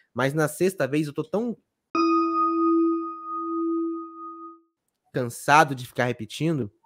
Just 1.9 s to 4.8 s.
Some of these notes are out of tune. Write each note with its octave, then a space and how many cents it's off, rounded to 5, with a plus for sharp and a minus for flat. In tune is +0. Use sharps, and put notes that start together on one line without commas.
E4 +10 D#6 +0